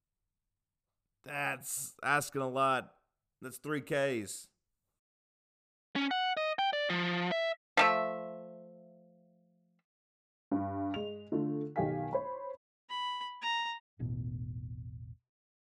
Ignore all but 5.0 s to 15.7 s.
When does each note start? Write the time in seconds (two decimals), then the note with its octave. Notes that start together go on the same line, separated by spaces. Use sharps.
5.96 C#4
6.11 F#5
6.37 D#5
6.59 G5
6.73 D5
6.90 F3
7.32 E5
7.77 F3 A3 E5
10.52 G2
10.94 G#3 F7
11.32 D3 A3 F4
11.76 B1 D#3 G4 F5 G#5 B6
12.13 C5 C#5 B5
12.90 B5
13.42 A#5
13.99 E1 A1 B2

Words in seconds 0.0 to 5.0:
That's asking a lot. That's three Ks.